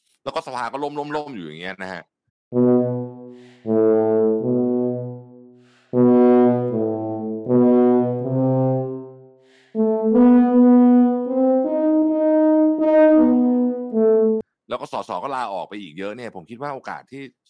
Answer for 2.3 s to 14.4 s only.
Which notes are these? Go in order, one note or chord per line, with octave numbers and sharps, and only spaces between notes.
B2
A2
B2
B2
A2
B2
C3
A3
B3
B3
C4
D#4
D#4
D#4
B3
A3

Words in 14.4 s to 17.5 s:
แล้วก็สสก็ลาออกไปอีกเยอะเนี่ย ผมคิดว่าโอกาสที่